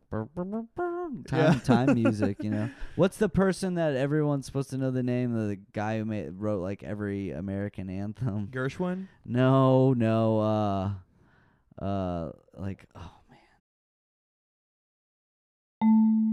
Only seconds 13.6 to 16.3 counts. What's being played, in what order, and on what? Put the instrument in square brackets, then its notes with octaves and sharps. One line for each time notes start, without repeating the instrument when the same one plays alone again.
[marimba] A3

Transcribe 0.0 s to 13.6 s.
brr, brr, brr, time Yeah. time music. You know, what's the person that everyone's supposed to know the name of the guy who made, wrote like every American anthem? Gershwin. No, no, uh, uh, like oh.